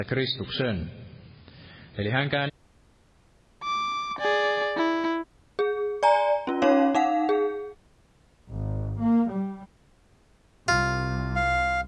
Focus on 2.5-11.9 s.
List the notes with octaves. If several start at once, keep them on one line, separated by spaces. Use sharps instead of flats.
D6
G#4 D5
E4
G#4
D5 G#5 A#5
C#4 F4
C#4 D#4 C#5 F5
D#4 F5 F#5
G#4
G#1
A#3
G3
C2 F4
F5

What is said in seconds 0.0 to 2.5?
Kristuksen. Eli hänkään